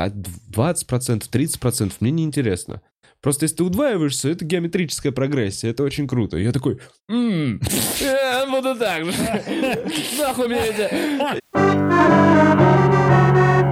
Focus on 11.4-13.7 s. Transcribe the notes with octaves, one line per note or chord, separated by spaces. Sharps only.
G2 D3 G3 G4
F4
D#4
G2 D3 G3 E4
D#4
C#2 C#3 F#3 D#4
G4
G4
C#2 C#3 F#3 F#4
F#4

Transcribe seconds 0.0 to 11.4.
А 20%, 30% мне не интересно. Просто если ты удваиваешься, это геометрическая прогрессия, это очень круто. Я такой, «М, я буду так же. Нахуй мне эти...